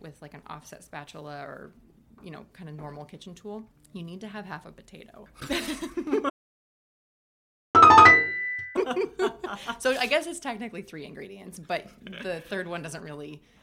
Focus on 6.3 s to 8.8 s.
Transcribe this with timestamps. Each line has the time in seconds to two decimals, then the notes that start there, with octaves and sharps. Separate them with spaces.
7.75 E6
7.82 D#6
7.90 A5
7.98 D#6
8.05 B6